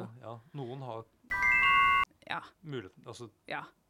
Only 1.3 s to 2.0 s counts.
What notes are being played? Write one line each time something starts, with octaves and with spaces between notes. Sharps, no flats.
B5 D6 G6 B6
C7
E7
C#6 F#6 F7